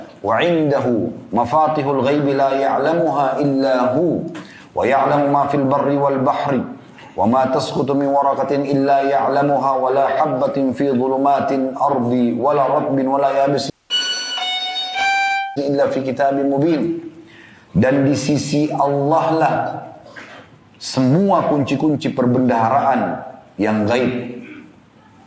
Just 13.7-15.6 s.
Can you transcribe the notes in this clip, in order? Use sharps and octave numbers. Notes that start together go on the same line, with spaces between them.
F#6
F#5
G5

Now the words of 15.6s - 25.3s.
إلا في كتاب مبين dan di sisi Allah lah semua kunci-kunci perbendaharaan yang gaib